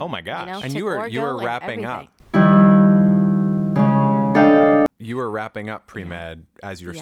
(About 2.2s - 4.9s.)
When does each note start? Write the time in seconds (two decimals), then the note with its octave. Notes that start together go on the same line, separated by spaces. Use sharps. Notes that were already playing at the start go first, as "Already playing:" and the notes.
2.34 D#3 F3 G3 E4
3.76 C#3 G#3 C#4
4.34 D4 A4 D#5 F5 G5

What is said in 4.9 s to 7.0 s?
You were wrapping up pre med as you were Yeah.